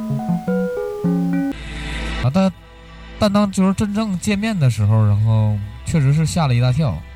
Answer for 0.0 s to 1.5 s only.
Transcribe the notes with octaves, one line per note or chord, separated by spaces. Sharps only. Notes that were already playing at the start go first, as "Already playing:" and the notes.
Already playing: A3
C#3
F#5
F3
F#3 B4
G#4
F3 C#4
C#4